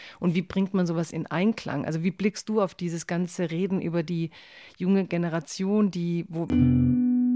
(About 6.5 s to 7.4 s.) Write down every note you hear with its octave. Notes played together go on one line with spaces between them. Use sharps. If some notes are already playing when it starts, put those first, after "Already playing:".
Already playing: F2 B3 D4
C3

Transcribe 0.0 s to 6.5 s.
Und wie bringt man sowas in Einklang? Also wie blickst du auf dieses ganze Reden über die junge Generation, die, wo mhm.